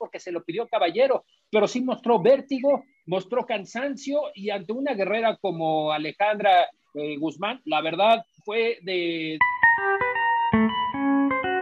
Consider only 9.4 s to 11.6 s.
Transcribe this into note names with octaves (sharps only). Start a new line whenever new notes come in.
B5
A#5
G4
B4
A#5
A3
B5
C#4
C5
F#4